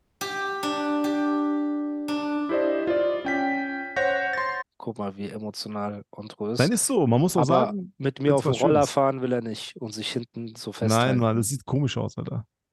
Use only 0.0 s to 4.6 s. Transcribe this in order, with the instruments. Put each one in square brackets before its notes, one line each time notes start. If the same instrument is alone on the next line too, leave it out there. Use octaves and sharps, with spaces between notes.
[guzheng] G4
D4
G4
D4
[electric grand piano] E4 G4 C5 D5 D#5
F4 D5
C#4 G5 B6
C5 C#5 F#5 G6 A#6
C6 A6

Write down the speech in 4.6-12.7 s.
Guck mal, wie emotional Ondro ist. Nein, ist so. Man muss auch Aber sagen, mit mir auf dem was Roller Schönes. fahren will er nicht und sich hinten so festhalten. nein, Mann, das sieht komisch aus, Alter.